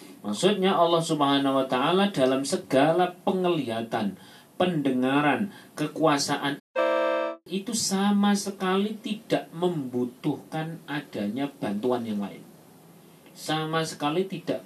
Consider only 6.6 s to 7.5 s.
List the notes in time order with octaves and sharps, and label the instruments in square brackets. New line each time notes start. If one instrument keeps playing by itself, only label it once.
[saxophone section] A#3 E4 C5 D5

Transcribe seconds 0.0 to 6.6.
Maksudnya Allah Subhanahu wa taala dalam segala penglihatan, pendengaran, kekuasaan